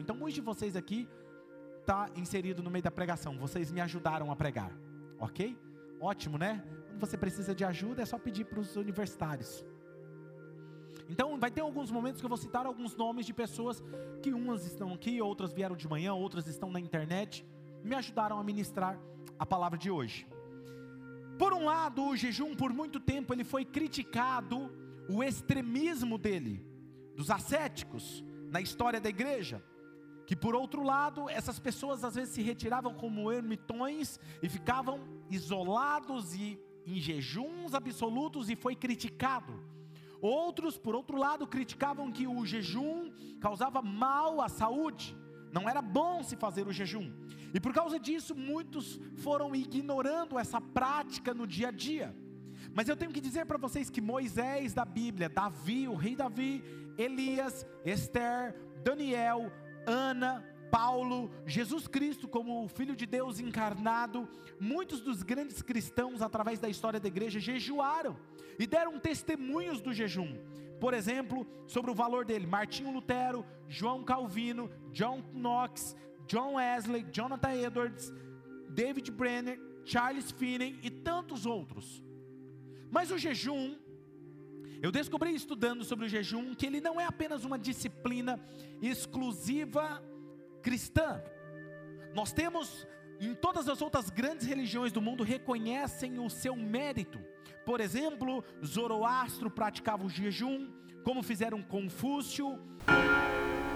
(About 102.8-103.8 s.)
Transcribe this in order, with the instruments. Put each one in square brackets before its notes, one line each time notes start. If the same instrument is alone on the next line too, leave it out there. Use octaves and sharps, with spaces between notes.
[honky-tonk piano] D2 C#3 F3 F6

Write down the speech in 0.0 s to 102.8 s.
Então, muitos de vocês aqui está inserido no meio da pregação. Vocês me ajudaram a pregar, ok? Ótimo, né? Quando você precisa de ajuda, é só pedir para os universitários. Então, vai ter alguns momentos que eu vou citar alguns nomes de pessoas que umas estão aqui, outras vieram de manhã, outras estão na internet, me ajudaram a ministrar a palavra de hoje. Por um lado, o jejum por muito tempo ele foi criticado, o extremismo dele, dos ascéticos na história da igreja. Que por outro lado, essas pessoas às vezes se retiravam como ermitões e ficavam isolados e em jejuns absolutos e foi criticado. Outros, por outro lado, criticavam que o jejum causava mal à saúde, não era bom se fazer o jejum. E por causa disso, muitos foram ignorando essa prática no dia a dia. Mas eu tenho que dizer para vocês que Moisés da Bíblia, Davi, o rei Davi, Elias, Esther, Daniel, Ana, Paulo, Jesus Cristo como o Filho de Deus encarnado, muitos dos grandes cristãos, através da história da igreja, jejuaram e deram testemunhos do jejum. Por exemplo, sobre o valor dele, Martinho Lutero, João Calvino, John Knox, John Wesley, Jonathan Edwards, David Brenner, Charles Finney e tantos outros. Mas o jejum, eu descobri estudando sobre o jejum que ele não é apenas uma disciplina exclusiva cristã. Nós temos em todas as outras grandes religiões do mundo reconhecem o seu mérito. Por exemplo, Zoroastro praticava o jejum, como fizeram Confúcio,